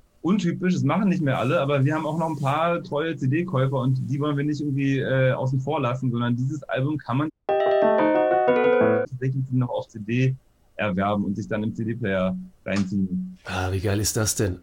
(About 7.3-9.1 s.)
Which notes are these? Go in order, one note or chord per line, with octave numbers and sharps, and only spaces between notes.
G4 D#5
E5
G4
D#5
A3 D#5
D#4 C5
F#4 D#5
F#4
B3 B4
A4
B3 B4
C5
A2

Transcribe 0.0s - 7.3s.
untypisch, das machen nicht mehr alle, aber wir haben auch noch ein paar treue CD-Käufer und die wollen wir nicht irgendwie äh, außen vor lassen, sondern dieses Album kann man